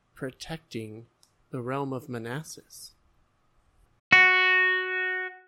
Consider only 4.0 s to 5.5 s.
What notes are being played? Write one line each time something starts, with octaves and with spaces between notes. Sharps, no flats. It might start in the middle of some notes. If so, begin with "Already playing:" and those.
F#4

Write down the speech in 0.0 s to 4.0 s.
protecting the realm of Manassas.